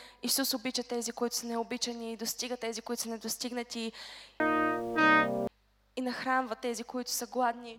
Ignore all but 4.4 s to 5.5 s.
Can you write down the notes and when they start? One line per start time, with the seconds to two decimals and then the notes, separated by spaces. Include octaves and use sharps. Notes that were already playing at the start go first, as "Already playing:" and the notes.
Already playing: A#2 A#3 D#4
4.96 C3 G3 A#3 D#4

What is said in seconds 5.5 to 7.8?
и нахранва тези, които са гладни.